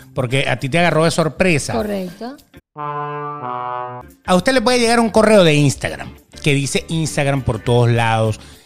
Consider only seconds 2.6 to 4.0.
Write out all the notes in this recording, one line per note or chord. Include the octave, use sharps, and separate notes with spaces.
D3
B2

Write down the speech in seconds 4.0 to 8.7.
a usted le puede llegar un correo de Instagram que dice Instagram por todos lados,